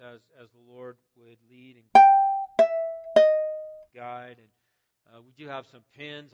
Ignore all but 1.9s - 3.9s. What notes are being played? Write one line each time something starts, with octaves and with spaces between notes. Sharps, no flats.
G5
E5
D#5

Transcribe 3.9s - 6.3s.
guide and uh, we do have some pins